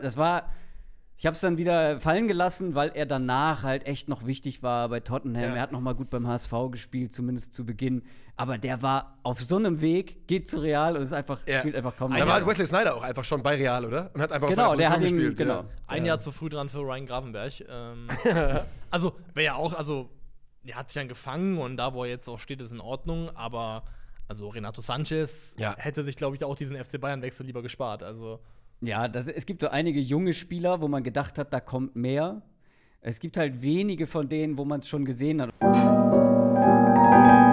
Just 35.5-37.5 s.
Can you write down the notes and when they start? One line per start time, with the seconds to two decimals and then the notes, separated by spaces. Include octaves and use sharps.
35.61 A#2 G3 B3 G5
35.87 D#5
36.12 A#2 G3 B3 C#5
36.56 G5
36.62 A#2 G3 B3 G#5
36.87 G5
36.96 A#5
37.04 G#5
37.12 A#2 G3 B3 G5
37.25 G#5
37.29 G5